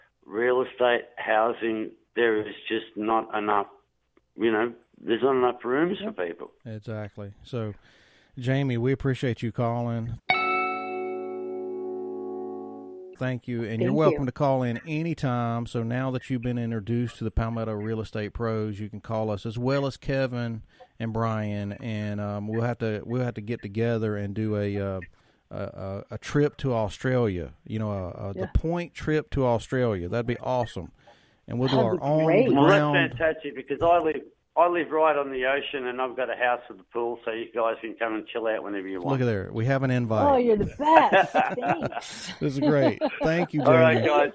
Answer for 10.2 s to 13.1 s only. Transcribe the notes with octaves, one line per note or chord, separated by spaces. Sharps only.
A2 C#4 F#4 F#5 E6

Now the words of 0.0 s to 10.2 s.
real estate housing. There is just not enough, you know, there's not enough rooms for people. Exactly. So, Jamie, we appreciate you calling.